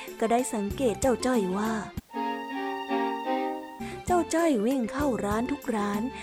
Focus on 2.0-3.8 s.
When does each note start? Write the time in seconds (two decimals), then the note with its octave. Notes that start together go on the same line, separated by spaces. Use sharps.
2.14 A#3 C#4 G#4 A#5
2.50 C#4 G4
2.88 A#3 C#4 G4
3.25 C4 D#4 G4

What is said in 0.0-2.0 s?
ก็ได้สังเกตเจ้าจ้อยว่า